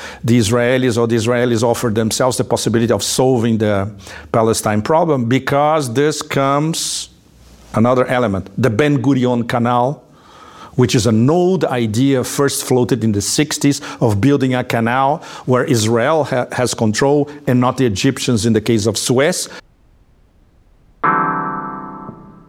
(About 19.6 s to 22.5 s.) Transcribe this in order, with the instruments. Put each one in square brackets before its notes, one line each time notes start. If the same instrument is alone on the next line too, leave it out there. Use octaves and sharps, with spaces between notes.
[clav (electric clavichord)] D3 E3 F#3 G3 C4